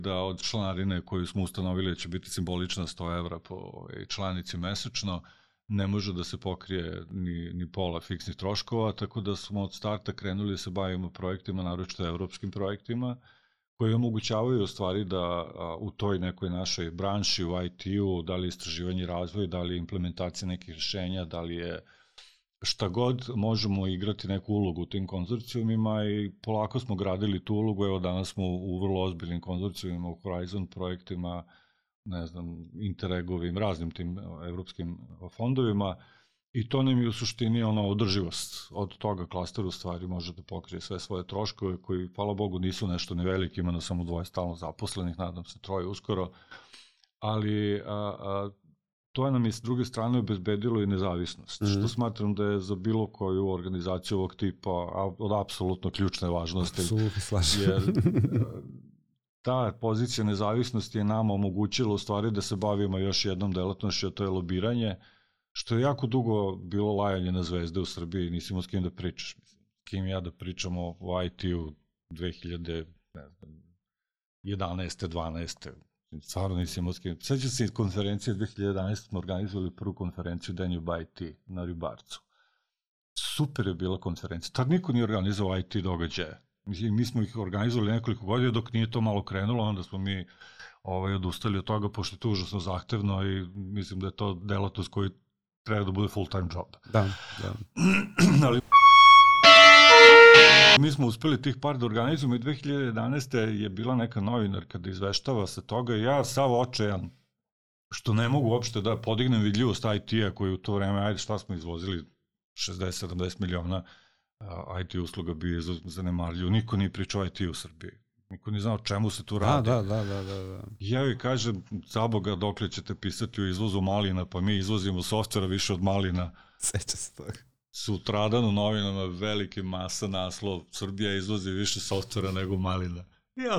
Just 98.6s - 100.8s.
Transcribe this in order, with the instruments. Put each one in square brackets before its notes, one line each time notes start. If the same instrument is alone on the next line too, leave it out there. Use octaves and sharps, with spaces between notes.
[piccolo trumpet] C#6
[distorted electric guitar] D4 [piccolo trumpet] E5
[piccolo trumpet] A#4
[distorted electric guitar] C#3 G#3